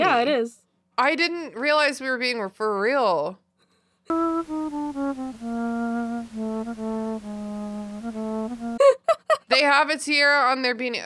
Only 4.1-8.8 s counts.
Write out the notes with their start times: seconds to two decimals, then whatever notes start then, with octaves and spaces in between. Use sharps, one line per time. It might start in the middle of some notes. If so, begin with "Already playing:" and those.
Already playing: E4
4.48 D#4
4.70 D4
4.93 C#4
5.15 C4
5.33 A3
5.39 A#3
6.30 A3
6.65 A#3
6.76 A3
7.22 G#3
8.02 A#3
8.12 A3
8.49 B3
8.58 A#3